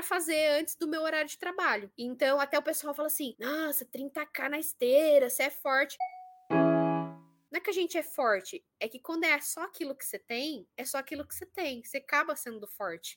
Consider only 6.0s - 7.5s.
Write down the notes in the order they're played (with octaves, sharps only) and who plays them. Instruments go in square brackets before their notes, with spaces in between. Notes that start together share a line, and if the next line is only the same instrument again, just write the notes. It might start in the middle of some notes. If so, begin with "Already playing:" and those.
Already playing: [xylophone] F#5
[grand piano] E3 C#4 E4 G#4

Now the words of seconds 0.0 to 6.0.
fazer antes do meu horário de trabalho. Então até o pessoal fala assim: nossa, 30k na esteira, você é forte.